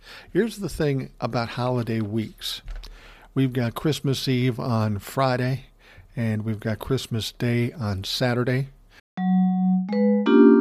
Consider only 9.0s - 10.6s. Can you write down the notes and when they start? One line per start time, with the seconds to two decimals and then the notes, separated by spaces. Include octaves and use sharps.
9.17 F#3
9.89 G#3 B4
10.26 A#3 C#4 D4 F4 G4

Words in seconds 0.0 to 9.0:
Here's the thing about holiday weeks we've got Christmas Eve on Friday, and we've got Christmas Day on Saturday.